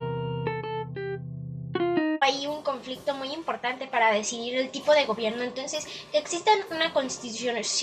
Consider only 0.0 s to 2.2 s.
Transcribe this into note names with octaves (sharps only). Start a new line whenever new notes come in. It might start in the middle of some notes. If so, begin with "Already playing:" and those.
Already playing: E2 C3 A#4
A4
A4
G4
F#4
F4
D#4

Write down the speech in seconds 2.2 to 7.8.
ahí un conflicto muy importante para decidir el tipo de gobierno. Entonces, que exista una constitución